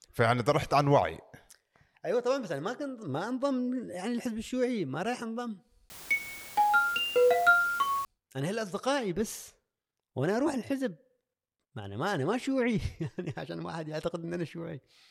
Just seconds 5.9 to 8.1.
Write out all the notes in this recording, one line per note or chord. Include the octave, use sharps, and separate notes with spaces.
C#7
G#5
F6
F7
B4
F5
F6
C#6